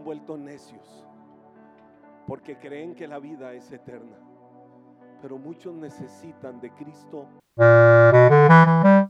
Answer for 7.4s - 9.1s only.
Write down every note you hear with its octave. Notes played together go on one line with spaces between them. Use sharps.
A#2
B2
D3
E3
E3
G3